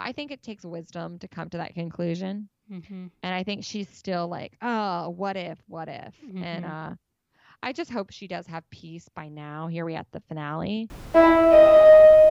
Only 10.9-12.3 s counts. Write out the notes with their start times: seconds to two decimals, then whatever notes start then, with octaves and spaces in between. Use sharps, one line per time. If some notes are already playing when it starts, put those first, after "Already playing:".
11.14 E4
11.51 D#5